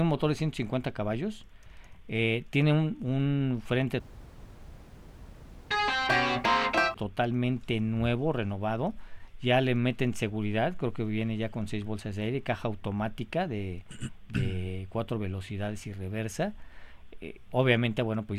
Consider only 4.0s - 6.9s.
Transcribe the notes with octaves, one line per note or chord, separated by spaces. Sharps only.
G#4
C4 G5
B2 C#4 F#4 G4
G#3 A#3 C4
F3 G4 E5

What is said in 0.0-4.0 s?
un motor de 150 caballos, eh, tiene un, frente